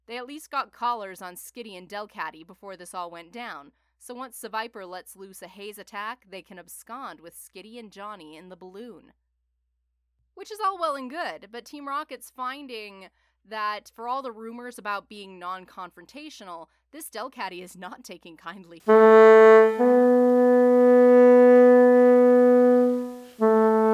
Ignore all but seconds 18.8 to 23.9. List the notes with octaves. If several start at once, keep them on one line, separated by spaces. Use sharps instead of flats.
A3
B3
A3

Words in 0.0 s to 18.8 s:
They at least got collars on Skitty and Delcatty before this all went down, so once Seviper lets loose a haze attack, they can abscond with Skitty and Johnny in the balloon. Which is all well and good, but Team Rocket's finding that for all the rumors about being non confrontational, this Delcatty is not taking kindly